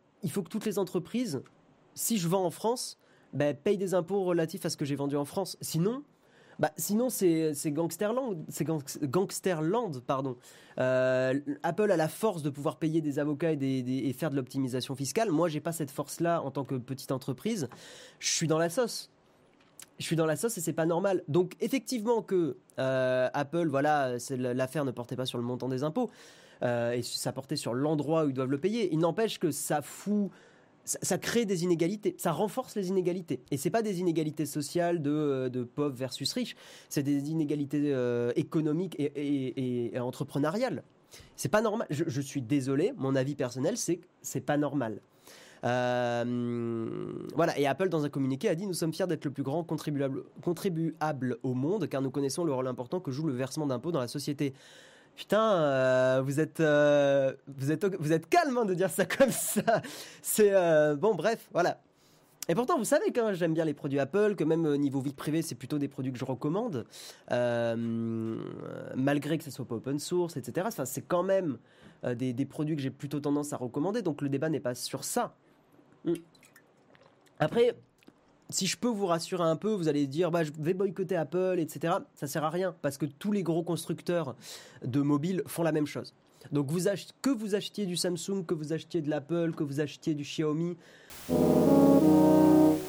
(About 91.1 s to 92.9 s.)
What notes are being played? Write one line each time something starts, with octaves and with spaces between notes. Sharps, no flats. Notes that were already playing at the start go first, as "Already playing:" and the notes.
F2 D#3 G#3 B3
C#4
F#2 D#3 F#3 D#4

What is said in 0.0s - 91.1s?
il faut que toutes les entreprises, si je vends en France, ben, payent des impôts relatifs à ce que j'ai vendu en France. Sinon, bah, sinon, c'est Gangsterland, c'est Gangsterland, pardon. Euh, Apple a la force de pouvoir payer des avocats et, et faire de l'optimisation fiscale. Moi, j'ai pas cette force-là en tant que petite entreprise. Je suis dans la sauce je suis dans la sauce et c'est pas normal. Donc effectivement que euh, Apple, voilà, l'affaire ne portait pas sur le montant des impôts euh, et ça portait sur l'endroit où ils doivent le payer. Il n'empêche que ça fout, ça, crée des inégalités, ça renforce les inégalités. Et c'est pas des inégalités sociales de, euh, pauvres versus riches, c'est des inégalités économiques et, entrepreneuriales. C'est pas normal. Je, je, suis désolé, mon avis personnel, c'est c'est pas normal. Euh, voilà, et Apple, dans un communiqué, a dit Nous sommes fiers d'être le plus grand contribuable, contribuable au monde, car nous connaissons le rôle important que joue le versement d'impôts dans la société. Putain, euh, vous êtes euh, vous êtes vous êtes calme hein, de dire ça comme ça. C'est bon, bref, voilà. Et pourtant, vous savez que j'aime bien les produits Apple, que même niveau vie privée, c'est plutôt des produits que je recommande, malgré que ce soit pas open source, etc. Enfin, c'est quand même des, des, produits que j'ai plutôt tendance à recommander. Donc le débat n'est pas sur ça. Mm. Après, si je peux vous rassurer un peu, vous allez dire bah, je vais boycotter Apple, etc. Ça sert à rien parce que tous les gros constructeurs de mobiles font la même chose. Donc que vous achetiez du Samsung, que vous achetiez de l'Apple, que vous achetiez du Xiaomi,